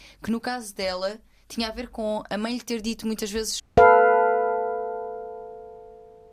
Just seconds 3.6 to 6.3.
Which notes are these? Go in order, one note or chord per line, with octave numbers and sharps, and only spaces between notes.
A4 B4 F5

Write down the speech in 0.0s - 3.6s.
que, no caso dela, tinha a ver com a mãe lhe ter dito muitas vezes